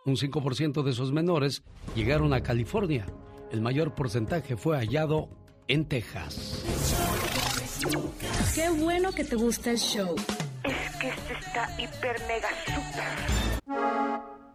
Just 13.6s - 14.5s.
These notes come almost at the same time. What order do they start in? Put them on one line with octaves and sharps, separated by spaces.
C#4 A#3 G#4 A3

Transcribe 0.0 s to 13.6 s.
Un 5% de esos menores llegaron a California. El mayor porcentaje fue hallado en Texas. Qué bueno que te gusta el show. Es que este está hiper mega super.